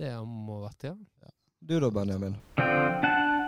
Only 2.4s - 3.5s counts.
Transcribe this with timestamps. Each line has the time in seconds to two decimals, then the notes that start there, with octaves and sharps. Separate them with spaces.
2.58 D3 F3 C4 F4 G5
3.03 D4 F#5 A5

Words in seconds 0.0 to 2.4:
Det må ha vært, ja. Du da, Benjamin?